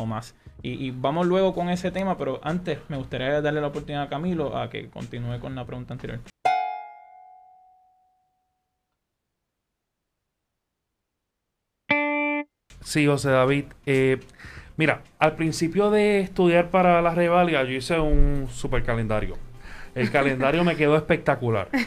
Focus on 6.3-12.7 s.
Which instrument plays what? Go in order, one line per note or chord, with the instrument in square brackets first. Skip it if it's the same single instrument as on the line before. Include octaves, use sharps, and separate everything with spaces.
[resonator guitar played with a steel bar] F5 F#5 G#5
[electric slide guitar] D4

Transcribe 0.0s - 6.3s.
o más. Y, vamos luego con ese tema, pero antes me gustaría darle la oportunidad a Camilo a que continúe con la pregunta anterior.